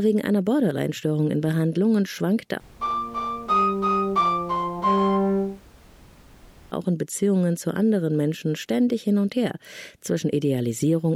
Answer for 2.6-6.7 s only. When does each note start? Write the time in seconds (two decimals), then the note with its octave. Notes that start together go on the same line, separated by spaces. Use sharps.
2.81 A#2 A#3 D6
3.15 D6
3.49 G3 D#6
3.83 D#6
4.16 F3 D6
4.50 C6
4.83 G3 C6